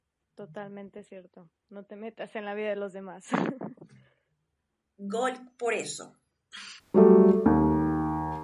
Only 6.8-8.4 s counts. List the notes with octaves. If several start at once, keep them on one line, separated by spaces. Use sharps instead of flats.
F#3 G3 A3
D#2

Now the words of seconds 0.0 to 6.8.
Totalmente cierto. No te metas en la vida de los demás. Gol por eso.